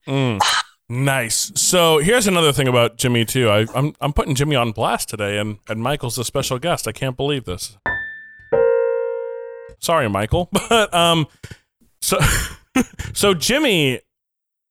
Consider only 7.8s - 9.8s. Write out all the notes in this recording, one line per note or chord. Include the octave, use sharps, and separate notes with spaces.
A6
A#4 C5